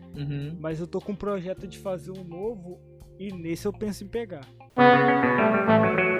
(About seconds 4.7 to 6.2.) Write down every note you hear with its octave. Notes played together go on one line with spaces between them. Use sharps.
C#3 B3
C#3
C#4
B2
G3 A3
G3
A1 A3
F#3
F#3